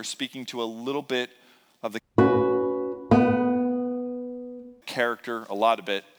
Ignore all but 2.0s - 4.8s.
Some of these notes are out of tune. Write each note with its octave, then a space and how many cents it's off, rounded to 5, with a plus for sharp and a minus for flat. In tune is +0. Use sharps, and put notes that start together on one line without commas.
C#4 +20 F#4 +5 B4 +0
B3 +0 F#5 +40